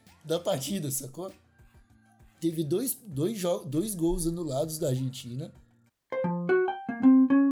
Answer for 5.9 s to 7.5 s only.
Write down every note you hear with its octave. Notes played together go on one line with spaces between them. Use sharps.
C5
F3
F#4
G5
A#3
C4
C#4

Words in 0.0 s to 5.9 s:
da partida, sacou? Teve dois, dois, dois gols anulados da Argentina,